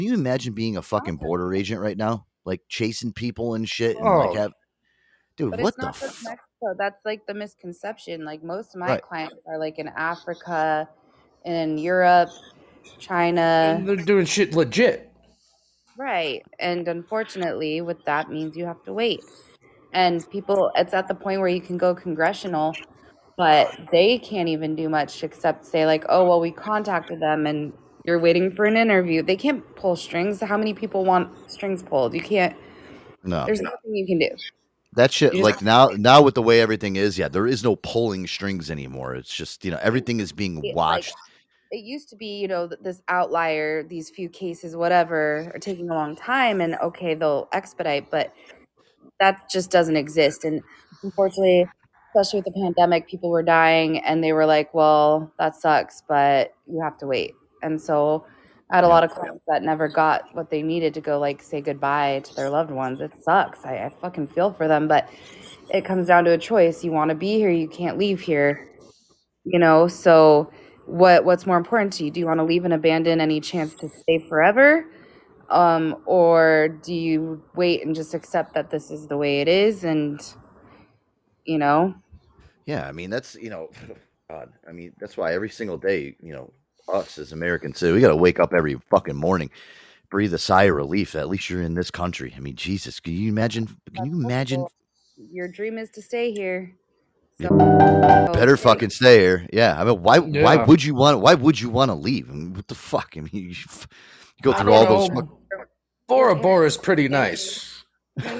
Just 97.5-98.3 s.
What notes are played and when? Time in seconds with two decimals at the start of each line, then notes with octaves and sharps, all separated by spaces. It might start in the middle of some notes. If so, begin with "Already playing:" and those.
Already playing: G2 D#3 G3
97.59 F#5
97.80 G5
98.03 F#5
98.09 G5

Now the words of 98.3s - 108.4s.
better hey, fucking stay here. Yeah, I mean, why? Why would you want? Why would you want to leave? I mean, what the fuck? I mean, you, you go through all don't those. Bora Bora is pretty nice. when